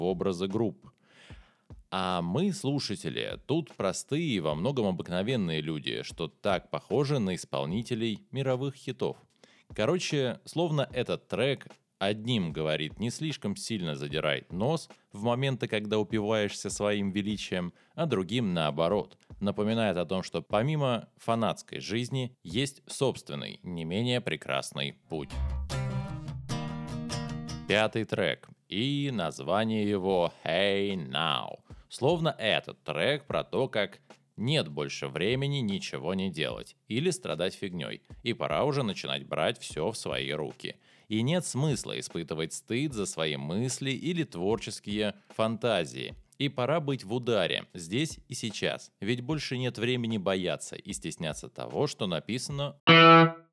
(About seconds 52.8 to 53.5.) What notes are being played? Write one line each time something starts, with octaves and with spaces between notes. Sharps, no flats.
E3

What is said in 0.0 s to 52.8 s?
образы групп. А мы, слушатели, тут простые и во многом обыкновенные люди, что так похожи на исполнителей мировых хитов. Короче, словно этот трек одним говорит не слишком сильно задирает нос в моменты, когда упиваешься своим величием, а другим наоборот, напоминает о том, что помимо фанатской жизни есть собственный, не менее прекрасный путь. Пятый трек, и название его «Hey Now», Словно этот трек про то, как нет больше времени ничего не делать или страдать фигней, и пора уже начинать брать все в свои руки. И нет смысла испытывать стыд за свои мысли или творческие фантазии. И пора быть в ударе, здесь и сейчас, ведь больше нет времени бояться и стесняться того, что написано